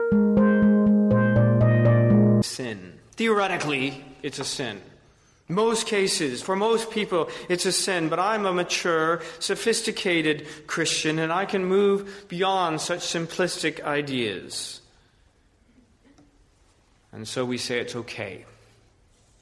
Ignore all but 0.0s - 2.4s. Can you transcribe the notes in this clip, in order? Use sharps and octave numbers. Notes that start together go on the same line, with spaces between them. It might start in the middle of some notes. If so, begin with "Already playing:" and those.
Already playing: A#4
G#3
G#3 C5
G#3
G#3
A#2 C5
A#2 D5
A#2 D#5
A#2 D5
G#3